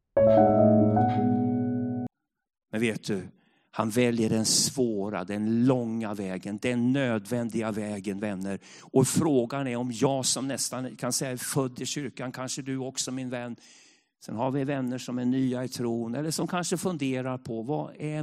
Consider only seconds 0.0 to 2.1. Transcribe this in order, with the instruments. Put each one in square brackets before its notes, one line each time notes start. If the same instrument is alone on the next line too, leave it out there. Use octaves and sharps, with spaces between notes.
[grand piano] A2 C#5
E5
D#4 F#5
G#3
E5
A2 D#5
G#3 D#4
B2 F#5
G#3 B3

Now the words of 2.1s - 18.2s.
Men vet du, Han väljer den svåra, den långa vägen, den nödvändiga vägen vänner. Och frågan är om jag som nästan kan säga är född i kyrkan, kanske du också min vän. Sen har vi vänner som är nya i tron eller som kanske funderar på vad är